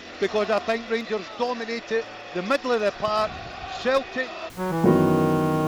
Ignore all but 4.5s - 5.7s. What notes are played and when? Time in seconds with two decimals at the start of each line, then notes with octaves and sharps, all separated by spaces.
4.57 F#3
4.71 E3
4.84 F#2 D#3 E3 B3 F#4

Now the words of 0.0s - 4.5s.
because I think Rangers dominated the middle of the park. Celtic